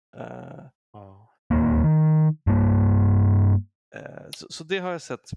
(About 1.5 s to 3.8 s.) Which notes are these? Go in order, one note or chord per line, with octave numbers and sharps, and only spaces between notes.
D1 D#2 A#3
D#3
G2 A#3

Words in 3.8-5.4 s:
eh, så, så det har jag sett